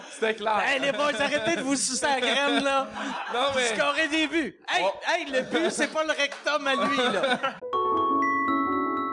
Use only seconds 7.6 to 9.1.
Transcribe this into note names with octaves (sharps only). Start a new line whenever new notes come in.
B4
F#4 A4 C#6
A4
E4 G#4
C#6
C#4 E4
B6
C#4 E4 E6
D4 F#4
E6
E4 G#4
E6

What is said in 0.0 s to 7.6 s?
C'était clair. hey, les boys, arrêtez de vous sucer la graine, là. Non, mais- Scorer des buts. Hey, Oh. hey, le but, c'est pas le rectum à lui, là.